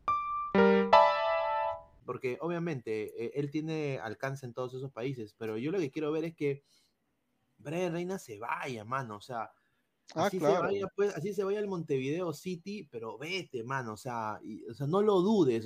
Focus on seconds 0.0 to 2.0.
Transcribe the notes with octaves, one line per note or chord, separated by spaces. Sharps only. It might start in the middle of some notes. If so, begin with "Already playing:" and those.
D6
G3 A#4
D5 E5 G#5 A5 B5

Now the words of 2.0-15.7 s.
Porque obviamente eh, él tiene alcance en todos esos países, pero yo lo que quiero ver es que Brian Reina se vaya, mano. O sea, Ah, así, se vaya, pues, así se vaya al Montevideo City, pero vete, mano. O sea, y- o sea, no lo dudes.